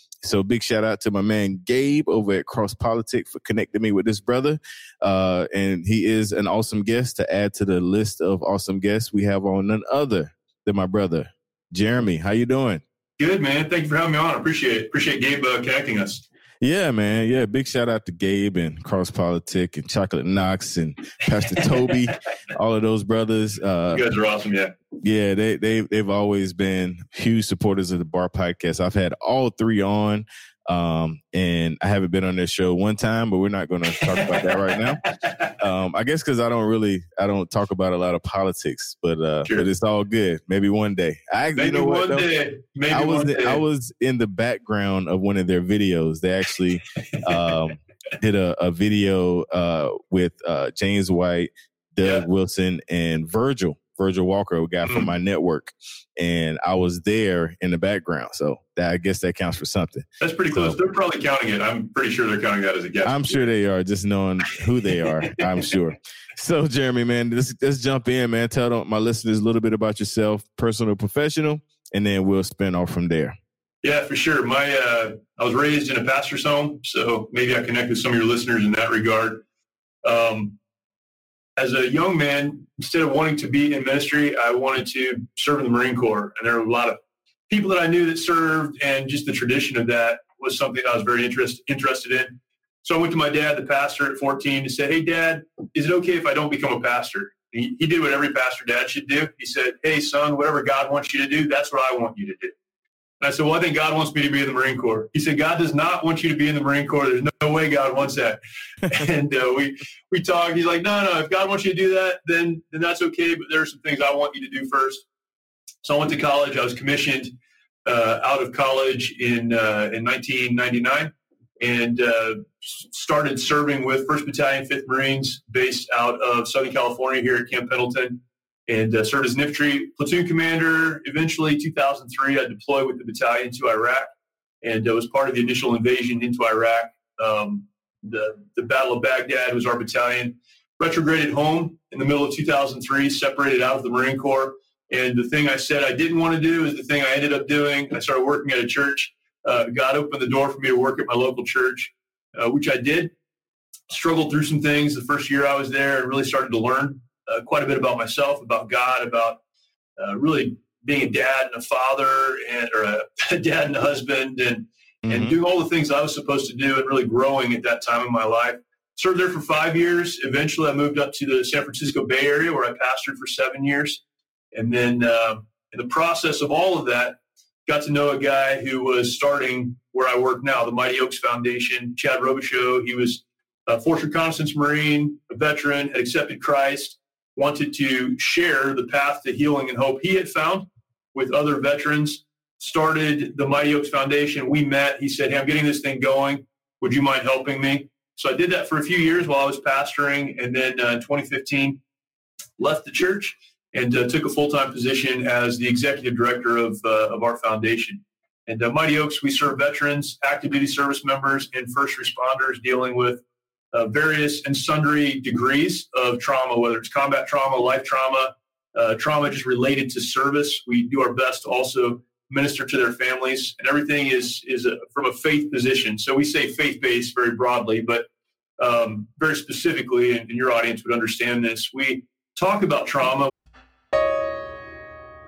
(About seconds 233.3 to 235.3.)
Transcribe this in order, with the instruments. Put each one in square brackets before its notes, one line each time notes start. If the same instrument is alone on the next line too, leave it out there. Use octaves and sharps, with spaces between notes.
[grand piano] C#5 D#5